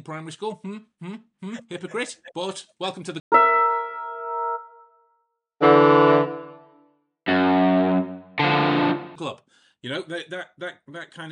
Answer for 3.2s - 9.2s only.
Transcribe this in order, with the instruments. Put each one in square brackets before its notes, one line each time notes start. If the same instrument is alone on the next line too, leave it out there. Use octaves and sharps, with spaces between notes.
[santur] A#4 E5
[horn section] D3 E3
[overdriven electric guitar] F#2
D3 F3